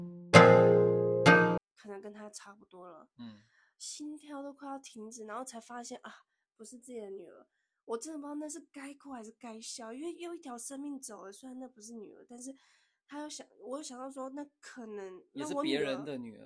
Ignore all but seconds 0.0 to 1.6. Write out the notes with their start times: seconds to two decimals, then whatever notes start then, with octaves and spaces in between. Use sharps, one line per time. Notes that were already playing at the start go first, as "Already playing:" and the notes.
Already playing: F3
0.33 A#2 F3 G#3 C4 F4 G#4 C5
1.26 F3 A#3 D#4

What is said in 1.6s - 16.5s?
可能跟他差不多了，嗯。心跳都快要停止，然后才发现啊，不是自己的女儿。我真的不知道那是该哭还是该笑，因为又一条生命走了。虽然那不是女儿，但是他有想，我有想到说，那可能也是别人的女儿。